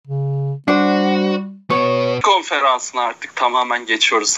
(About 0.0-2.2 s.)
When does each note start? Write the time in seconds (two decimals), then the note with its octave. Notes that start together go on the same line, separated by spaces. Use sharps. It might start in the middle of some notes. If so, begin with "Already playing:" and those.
0.07 C#3
0.68 G3 D4 F#4 C5
1.70 B2 B3 C#5